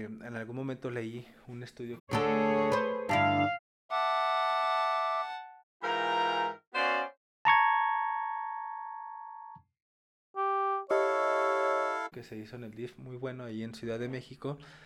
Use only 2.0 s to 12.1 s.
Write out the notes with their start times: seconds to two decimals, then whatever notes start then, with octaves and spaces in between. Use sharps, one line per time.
2.11 D2 D3 G#4 A4 C#5
2.72 B4 C5
3.09 G2 D3 E4 F5
3.91 E5 F#5 A5 D6
5.83 G#2 E3 F4 A#4 G5 A#5
6.74 B3 C#4 F#4 C5 D5 F5
7.45 A5 A#5 C#6 G#6
10.37 G4
10.90 E4 G4 A4 C#5 D#5 F5 C#6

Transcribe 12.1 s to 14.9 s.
que se hizo en el DIF muy bueno ahí en Ciudad de México,